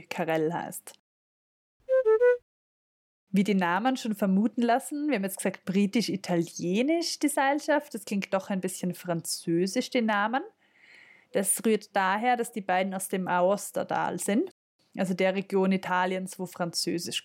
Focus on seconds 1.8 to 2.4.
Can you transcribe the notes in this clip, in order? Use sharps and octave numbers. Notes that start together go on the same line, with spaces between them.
C5
A4
B4